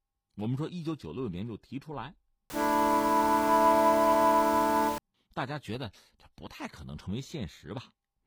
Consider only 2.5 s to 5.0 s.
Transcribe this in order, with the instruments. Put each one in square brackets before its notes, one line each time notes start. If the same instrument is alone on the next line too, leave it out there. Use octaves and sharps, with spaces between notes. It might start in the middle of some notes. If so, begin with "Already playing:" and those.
[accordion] A3 D4 E4 [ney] B5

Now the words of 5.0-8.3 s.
大家觉得这不太可能成为现实吧？